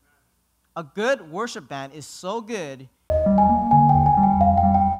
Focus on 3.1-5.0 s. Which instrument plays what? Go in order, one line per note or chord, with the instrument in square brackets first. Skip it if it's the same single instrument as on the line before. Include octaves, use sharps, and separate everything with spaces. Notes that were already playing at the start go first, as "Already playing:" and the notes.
Already playing: [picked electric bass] D#2 [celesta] D#5
[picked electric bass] G3
[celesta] G#5
[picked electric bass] A#3
[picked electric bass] D3 [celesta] G#5
[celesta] G5
[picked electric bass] D#2
[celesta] G#5
[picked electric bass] G3
[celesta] G5
[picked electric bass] F2 [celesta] F5
[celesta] G5
[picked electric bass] G3
[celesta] G5